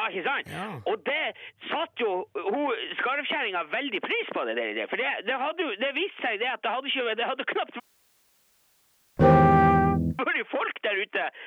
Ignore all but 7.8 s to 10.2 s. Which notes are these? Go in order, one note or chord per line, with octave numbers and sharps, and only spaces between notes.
E2 G#2 D#3 G4 A#4 C5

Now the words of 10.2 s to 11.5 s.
vært folk der ute